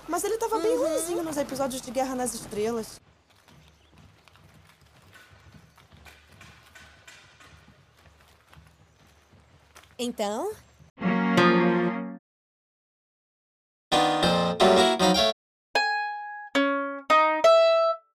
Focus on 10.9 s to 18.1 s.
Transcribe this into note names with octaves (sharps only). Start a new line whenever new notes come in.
F#3 A#3 C#4
F3
D#3 B3 D4 F4
F2 A#2 F3 C5
F#2 F#3 G3 A3 A#3 F4
A#3 E4 F#4 A#4
F3 F#3 D#4 F5 B5
A3 C#5 F5 G5
G#5
C#4
D#4
E5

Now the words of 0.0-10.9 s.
Mas ele tava bem Uhum. ruimzinho nos episódios de Guerra nas Estrelas. Então,